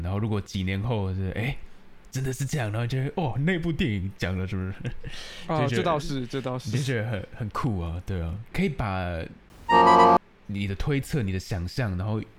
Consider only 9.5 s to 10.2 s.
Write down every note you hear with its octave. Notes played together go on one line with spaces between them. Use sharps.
F#2 F3 A#3 A#5
B5
B5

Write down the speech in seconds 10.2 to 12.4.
你的推测，你的想象，然后